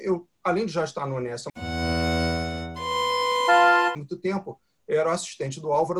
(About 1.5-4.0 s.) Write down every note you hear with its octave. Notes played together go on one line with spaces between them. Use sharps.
E2 F#5
B4 C6
F4 F5 A5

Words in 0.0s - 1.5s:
eu, além de já estar no ONS há